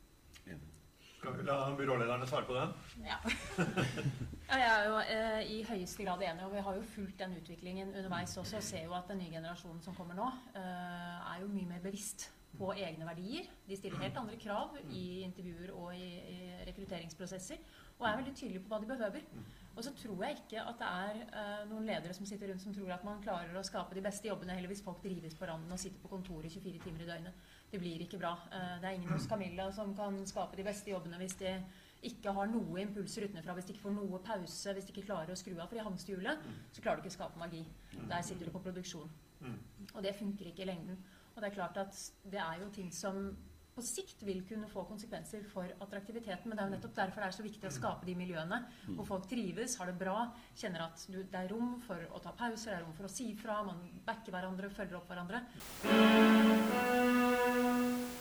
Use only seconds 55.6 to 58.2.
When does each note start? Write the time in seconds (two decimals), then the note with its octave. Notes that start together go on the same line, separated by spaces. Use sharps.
55.85 G3 A3 C#4 D4 F4
56.69 B3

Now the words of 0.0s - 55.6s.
Skal vi la byrålederne svare på den? Ja. ja jeg er jo eh, i høyeste grad enig, og vi har jo fulgt den utviklingen underveis også. Og ser jo at den nye generasjonen som kommer nå, eh, er jo mye mer bevisst på egne verdier. De stiller helt andre krav i intervjuer og i, i rekrutteringsprosesser. Og er veldig tydelige på hva de behøver. Og så tror jeg ikke at det er uh, noen ledere som sitter rundt som tror at man klarer å skape de beste jobbene heller hvis folk drives på randen og sitter på kontoret 24 timer i døgnet. Det blir ikke bra. Uh, det er ingen hos Camilla som kan skape de beste jobbene hvis de ikke har noe impulser utenfra, hvis de ikke får noe pause, hvis de ikke klarer å skru av. For i hamsterhjulet så klarer du ikke å skape magi. Der sitter du på produksjon. Og det funker ikke i lengden. Og det er klart at det er jo ting som på sikt vil kunne få konsekvenser for attraktiviteten. Men det er jo nettopp derfor det er så viktig å skape de miljøene hvor folk trives, har det bra, kjenner at det er rom for å ta pauser, det er rom for å si fra, man backer hverandre, følger opp hverandre.